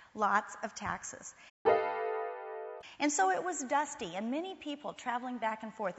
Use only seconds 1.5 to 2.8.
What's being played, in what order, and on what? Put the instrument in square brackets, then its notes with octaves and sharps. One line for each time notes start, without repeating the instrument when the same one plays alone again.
[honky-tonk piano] G4 A4 B4 D#5 F5